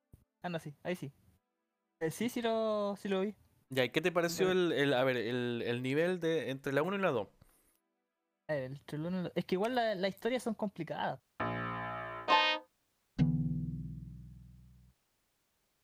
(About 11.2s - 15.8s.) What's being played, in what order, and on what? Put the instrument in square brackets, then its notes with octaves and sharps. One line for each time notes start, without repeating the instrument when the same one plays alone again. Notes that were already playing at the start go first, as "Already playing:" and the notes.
[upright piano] A#1
[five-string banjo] B3 C5 A5 [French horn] D#4
[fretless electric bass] B1 D3 E3 B3